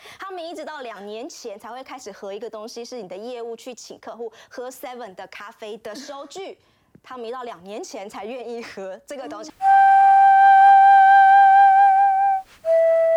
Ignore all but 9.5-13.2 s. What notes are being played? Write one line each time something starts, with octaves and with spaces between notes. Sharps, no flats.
G5
E5